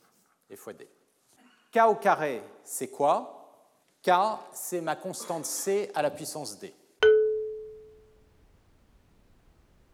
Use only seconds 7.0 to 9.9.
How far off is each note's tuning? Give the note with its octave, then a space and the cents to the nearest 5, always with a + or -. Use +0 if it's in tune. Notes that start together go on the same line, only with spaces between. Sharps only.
A4 -30